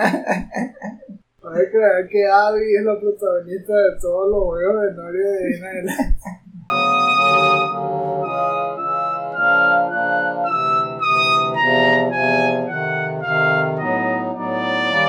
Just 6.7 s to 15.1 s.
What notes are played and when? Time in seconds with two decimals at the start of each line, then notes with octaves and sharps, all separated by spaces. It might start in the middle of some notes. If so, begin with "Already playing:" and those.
Already playing: D2 C#3 F#3 B3 D#6
7.13 D#2 D3 F#3 A#3 C#4
7.68 D#2 D3 F#3 A#3 C#4
8.23 C#3 E3 G#3 C#4 F4 D#6
8.78 C#3 E3 G#3 C#4 F4 E6
9.35 C#3 F3 A#3 D4 F4 F6
9.90 C#3 F3 A#3 D4 F4 F#6
10.45 D2 C3 E3 E6
11.01 D2 C3 E3 D#6
11.56 E2 C3 F3 A#5
12.12 E2 C3 F3 G#5
12.67 F2 C3 D#3 F#5
13.22 F2 C3 D#3 F5
13.78 A2 F#3 B3 D#4 D#5
14.33 A2 F#3 B3 D#4 D5
14.89 D#3 G3 A#3 C#4